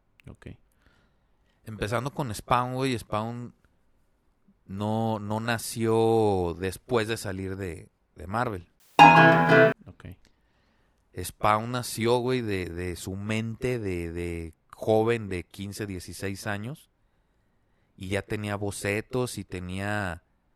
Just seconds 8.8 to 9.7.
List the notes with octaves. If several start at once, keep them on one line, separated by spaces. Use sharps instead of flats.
E2 G#5 A#5
C3 E3 A3
E2
C3 E3 A3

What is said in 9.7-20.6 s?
Ok. Spawn nació, güey, de, de su mente de, de joven de 15, 16 años. Y ya tenía bocetos y tenía